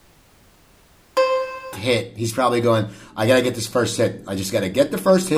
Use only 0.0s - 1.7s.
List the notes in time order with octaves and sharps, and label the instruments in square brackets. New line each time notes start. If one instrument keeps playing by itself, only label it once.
[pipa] C5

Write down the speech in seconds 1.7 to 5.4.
hit, he's probably going. I got to get this first hit. I just got to get the first hit.